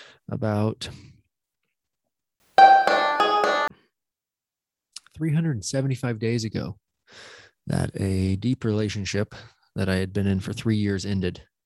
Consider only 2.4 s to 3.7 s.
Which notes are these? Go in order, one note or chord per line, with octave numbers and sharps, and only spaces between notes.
G5
D4
G#4
D4